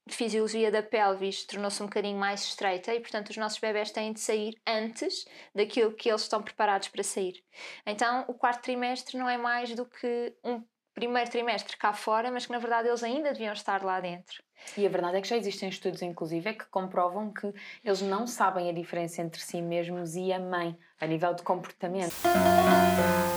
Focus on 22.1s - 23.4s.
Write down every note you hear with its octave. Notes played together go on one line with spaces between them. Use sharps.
F4
F#2
F4
F#4
F#2 F4
F3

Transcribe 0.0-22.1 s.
Fisiologia da pelvis tornou-se um bocadinho mais estreita e, portanto, os nossos bebés têm de sair antes daquilo que eles estão preparados para sair. Então, o quarto trimestre não é mais do que um primeiro trimestre cá fora, mas que na verdade eles ainda deviam estar lá dentro. E a verdade é que já existem estudos, inclusive, que comprovam que eles não sabem a diferença entre si mesmos e a mãe, a nível de comportamento.